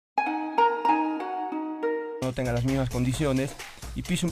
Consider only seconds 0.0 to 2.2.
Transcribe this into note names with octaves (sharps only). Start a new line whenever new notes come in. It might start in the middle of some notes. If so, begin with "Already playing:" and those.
G#5
D#4 F#5
A#4 A#5
A#5
D#4 G#5
F#4 F#5
D#4
A#4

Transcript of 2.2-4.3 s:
no tenga las mismas condiciones y pise un